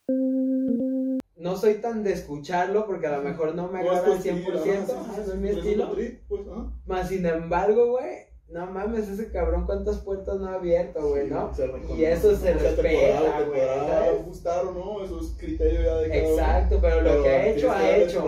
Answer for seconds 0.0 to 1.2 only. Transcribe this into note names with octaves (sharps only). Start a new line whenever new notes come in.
C4
A#3
C4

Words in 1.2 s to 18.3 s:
no soy tan de escucharlo porque a lo mejor no me agrada al estilo, 100%, ajá, sí, ajá, sí, no es mi estilo. trip, Pues, ajá. Más sin embargo, güey, no mames, ese cabrón cuántas puertas no ha abierto, güey, Sí, ¿no? Y eso se respeta, güey, no, eso es criterio ya de cada. Exacto, pero lo Pero que ha hecho, ha hecho.